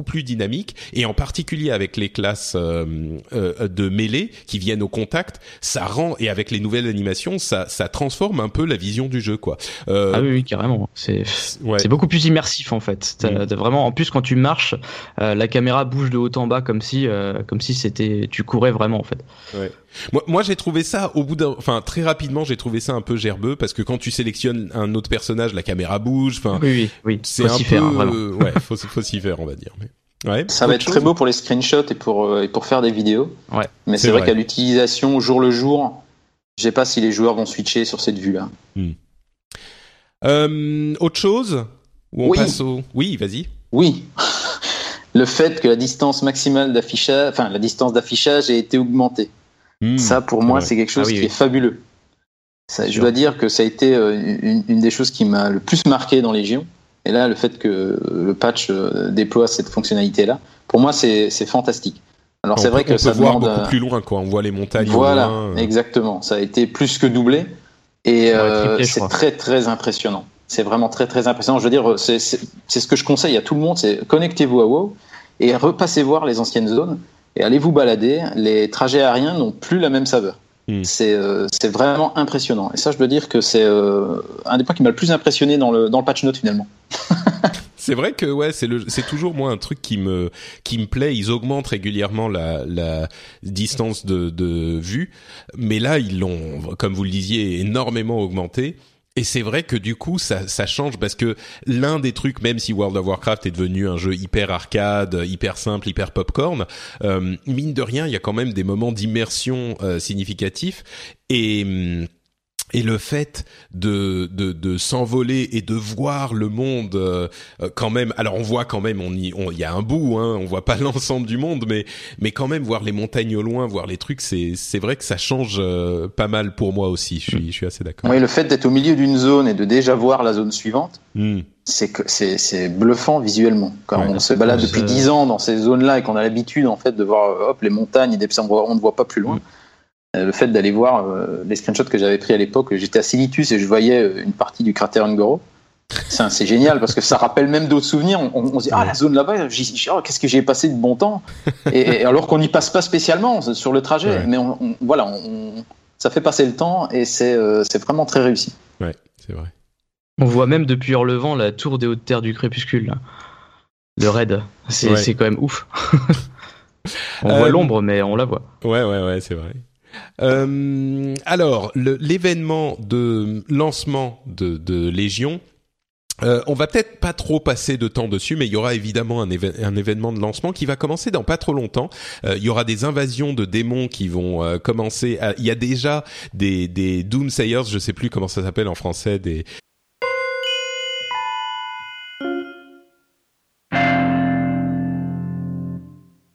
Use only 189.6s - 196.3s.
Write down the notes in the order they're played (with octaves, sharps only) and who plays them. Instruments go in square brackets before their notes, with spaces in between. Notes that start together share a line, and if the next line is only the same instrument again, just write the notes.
[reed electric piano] B4 C5 C6 [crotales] F#6 C7 F7
[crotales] D#7 F#7
[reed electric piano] A5 B5
[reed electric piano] C#4 F4 [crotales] F6
[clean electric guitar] F2 C3 D4 F5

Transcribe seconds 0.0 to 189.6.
plus dynamique et en particulier avec les classes de mêlée qui viennent au contact, ça rend et avec les nouvelles animations, ça ça transforme un peu la vision du jeu quoi. ah oui, oui carrément, c'est c'est beaucoup plus immersif en fait. Mm. Vraiment en plus quand tu marches euh, la caméra bouge de haut en bas comme si, euh, comme si c'était, tu courais vraiment en fait. Ouais. Moi, moi j'ai trouvé ça au bout d'un, enfin très rapidement, j'ai trouvé ça un peu gerbeux parce que quand tu sélectionnes un autre personnage, la caméra bouge. Enfin, oui, oui, oui. C'est un peu, faire, ouais, faut, faut s'y faire, on va dire. Mais... Ouais, ça va être très beau pour les screenshots et pour, euh, et pour faire des vidéos. Ouais. Mais c'est vrai, qu'à l'utilisation jour le jour, je sais pas si les joueurs vont switcher sur cette vue-là. Hmm. Euh, autre chose Ou on oui. passe au... Oui, vas-y. Oui le fait que la distance maximale d'affichage, enfin la distance d'affichage ait été augmentée. Hmm. ça, pour moi, c'est quelque chose ah qui est fabuleux. Ça, je dois dire que ça a été euh, une, des choses qui m'a le plus marqué dans Légion. Et là, le fait que le patch euh, déploie cette fonctionnalité-là, pour moi, c'est fantastique. Alors c'est vrai que ça voir demande beaucoup plus loin, quoi. On voit les montagnes. Voilà, exactement. Ça a été plus que doublé, et euh, c'est très très impressionnant c'est vraiment très très impressionnant. Je veux dire, c'est ce que je conseille à tout le monde, c'est connectez-vous à WoW et repassez voir les anciennes zones et allez vous balader. Les trajets aériens n'ont plus la même saveur. Mm. C'est c'est vraiment impressionnant. Et ça, je dois dire que c'est un des points qui m'a le plus impressionné dans le, dans le patch note finalement. C'est vrai que ouais, c'est le, c'est toujours moi un truc qui me qui me plaît. Ils augmentent régulièrement la, la distance de, de vue, mais là ils l'ont, comme vous le disiez, énormément augmenté. Et c'est vrai que du coup ça, change parce que l'un des trucs, même si World of Warcraft est devenu un jeu hyper arcade, hyper simple, hyper popcorn, euh, mine de rien, il y a quand même des moments d'immersion euh, significatifs. Et hum, et le fait de de, de s'envoler et de voir le monde euh, quand même alors on voit quand même on y il y a un bout hein on voit pas l'ensemble du monde mais mais quand même voir les montagnes au loin voir les trucs c'est c'est vrai que ça change euh, pas mal pour moi aussi je suis je suis assez d'accord oui le fait d'être au milieu d'une zone et de déjà voir la zone suivante hmm. c'est que c'est c'est bluffant visuellement quand on se balade depuis dix ans dans ces zones là et qu'on a l'habitude en fait de voir hop les montagnes et des on ne voit pas plus loin hmm. Euh, le fait d'aller voir euh, les screenshots que j'avais pris à l'époque, j'étais à Silitus et je voyais euh, une partie du cratère Ngoro. C'est génial parce que ça rappelle même d'autres souvenirs. On, se dit ah la zone là-bas, oh, qu'est-ce que j'ai passé de bon temps et, alors qu'on n'y passe pas spécialement sur le trajet, mais on, voilà, ça fait passer le temps et c'est vraiment très réussi. Ouais, c'est vrai. On voit même depuis Hors-le-Vent la tour des hautes terres du crépuscule, là. le raid. C'est quand même ouf. on voit l'ombre, mais on la voit. Ouais, ouais, ouais, c'est vrai. Euh, alors, l'événement de lancement de, de Légion euh, on va peut-être pas trop passer de temps dessus, mais il y aura évidemment un, un événement de lancement qui va commencer dans pas trop longtemps. Euh, il y aura des invasions de démons qui vont euh, commencer. Il y a déjà des, des Doomsayers, je sais plus comment ça s'appelle en français, des,